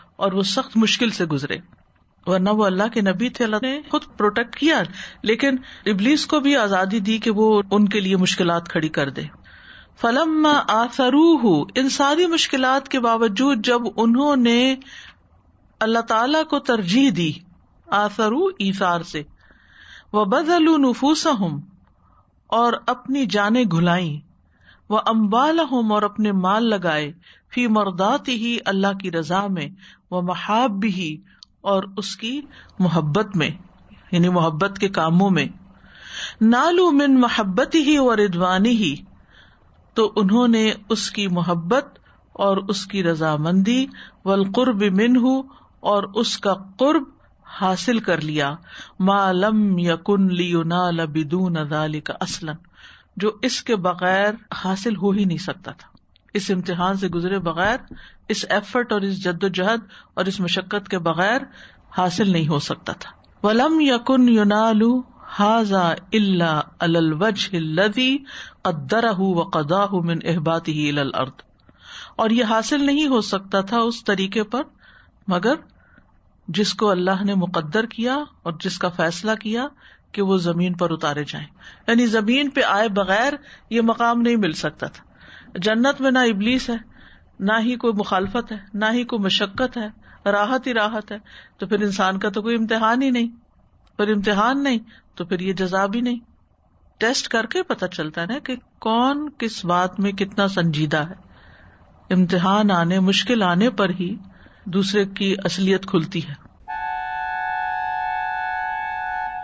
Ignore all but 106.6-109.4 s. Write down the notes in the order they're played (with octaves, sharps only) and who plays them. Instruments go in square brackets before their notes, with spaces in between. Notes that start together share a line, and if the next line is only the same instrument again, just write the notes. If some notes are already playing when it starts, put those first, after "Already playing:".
[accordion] F#5 G#5 A5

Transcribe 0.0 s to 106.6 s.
اور وہ سخت مشکل سے گزرے۔ ورنہ وہ اللہ کے نبی تھے، اللہ نے خود پروٹیکٹ کیا، لیکن ابلیس کو بھی آزادی دی کہ وہ ان کے لیے مشکلات کھڑی کر دے۔ فلم آسرو ان ساری مشکلات کے باوجود جب انہوں نے اللہ تعالی کو ترجیح دی آسرو ایسار سے۔ وہ بدل نفوس ہوں اور اپنی جانیں گھلائی وہ امبال ہوں اور اپنے مال لگائے۔ فی مردات ہی اللہ کی رضا میں۔ وہ محاب بھی اور اس کی محبت میں۔ یعنی محبت کے کاموں میں۔ نالو من محبت ہی اور ادوانی ہی تو انہوں نے اس کی محبت اور اس کی رضامندی۔ و القرب من ہوں اور اس کا قرب حاصل کر لیا۔ لم یقن لینا لبدون کا اسلم جو اس کے بغیر حاصل ہو ہی نہیں سکتا تھا۔ اس امتحان سے گزرے بغیر، اس ایفرٹ اور اس جد و جہد اور اس مشقت کے بغیر حاصل نہیں ہو سکتا تھا۔ ولم یقن یونالو حاضا اللہ الوج الدی قدر و قدا من احبات ہی الارض۔ اور یہ حاصل نہیں ہو سکتا تھا اس طریقے پر، مگر جس کو اللہ نے مقدر کیا اور جس کا فیصلہ کیا کہ وہ زمین پر اتارے جائیں۔ یعنی زمین پہ آئے بغیر یہ مقام نہیں مل سکتا تھا۔ جنت میں نہ ابلیس ہے، نہ ہی کوئی مخالفت ہے، نہ ہی کوئی مشقت ہے، راحت ہی راحت ہے۔ تو پھر انسان کا تو کوئی امتحان ہی نہیں۔ پھر امتحان نہیں تو پھر یہ جزا بھی نہیں۔ ٹیسٹ کر کے پتا چلتا ہے نا کہ کون کس بات میں کتنا سنجیدہ ہے۔ امتحان آنے، مشکل آنے پر ہی دوسرے کی اصلیت کھلتی ہے۔